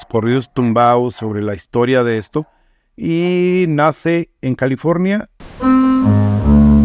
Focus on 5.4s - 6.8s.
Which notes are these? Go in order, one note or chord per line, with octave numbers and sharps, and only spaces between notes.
C4
G#2
D2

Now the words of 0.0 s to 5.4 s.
corridos tumbados, sobre la historia de esto, y nace en California